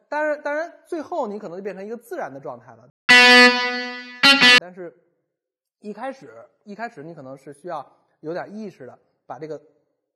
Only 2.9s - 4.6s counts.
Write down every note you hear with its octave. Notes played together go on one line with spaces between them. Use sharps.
B3
C#4
B3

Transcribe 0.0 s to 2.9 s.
当然，当然，最后你可能就变成一个自然的状态了。